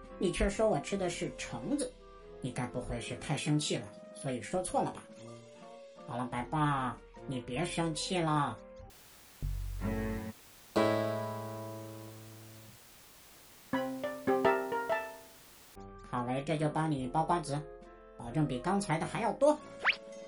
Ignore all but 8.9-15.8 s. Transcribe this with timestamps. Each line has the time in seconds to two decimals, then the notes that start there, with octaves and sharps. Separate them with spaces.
9.43 F#1
9.79 F#2 A2
10.76 A2 G#3 E4
13.73 C4 B5
14.04 D5
14.27 C4 G4
14.45 G4 A#4 E5 A5
14.72 A#4
14.89 E5 A5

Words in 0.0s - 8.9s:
你却说我吃的是橙子，你该不会是太生气了，所以说错了吧？好了，白爸，你别生气了，